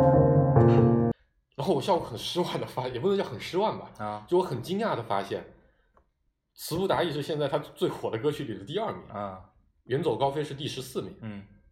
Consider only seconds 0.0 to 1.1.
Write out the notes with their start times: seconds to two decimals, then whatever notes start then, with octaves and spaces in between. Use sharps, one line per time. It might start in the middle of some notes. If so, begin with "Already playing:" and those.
Already playing: D#2 C#3 C4
0.13 D#2
0.35 C#3
0.56 A#2
0.78 A#2